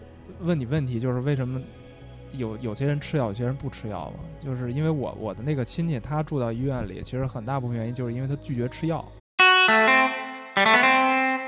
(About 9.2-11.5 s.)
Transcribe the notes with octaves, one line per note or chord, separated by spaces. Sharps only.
F#4
A3
C4
G3
A3
B3
C4